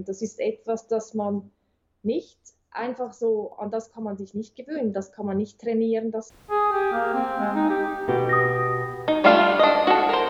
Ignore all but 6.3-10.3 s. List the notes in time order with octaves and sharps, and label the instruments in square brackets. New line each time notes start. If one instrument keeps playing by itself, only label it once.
[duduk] G#4
G4
A#3
C4
G#3
D#4
G4
[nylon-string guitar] B2 B3 G4
[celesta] D#6 A#6
[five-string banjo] D#4
G3 A3 D4 F4 F5
D4 D#5
F#4 A4
A#4 C5